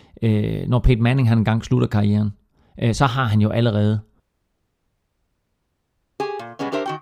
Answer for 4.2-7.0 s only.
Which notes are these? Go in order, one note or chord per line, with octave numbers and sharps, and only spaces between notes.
G4 G#4 G#5
A#2
B2 G3 G#3 B3 C#4
D4 G4 A#4 C5 E5
D#3 F#4 G5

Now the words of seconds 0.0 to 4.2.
øh, når Peyton Manning han engang slutter karrieren, øh, så har han jo allerede